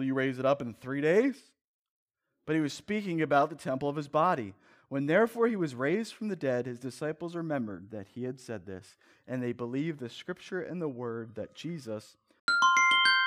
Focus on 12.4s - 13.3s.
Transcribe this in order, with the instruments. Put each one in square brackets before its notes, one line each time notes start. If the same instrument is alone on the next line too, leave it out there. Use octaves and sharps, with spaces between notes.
[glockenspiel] F6
C6
C7
G7
G6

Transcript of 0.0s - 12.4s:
you raise it up in three days? But he was speaking about the temple of his body. When therefore he was raised from the dead, his disciples remembered that he had said this, and they believed the scripture and the word that Jesus